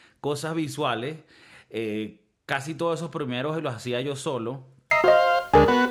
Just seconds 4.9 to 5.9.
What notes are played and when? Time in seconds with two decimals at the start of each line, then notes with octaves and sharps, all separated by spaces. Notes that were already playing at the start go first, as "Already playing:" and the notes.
4.91 D#5 E5 A#5 C7
5.04 F#4 C5 D#5 F5
5.54 D2 G#3 D4 A#4 G#5
5.68 B3 F#4 B4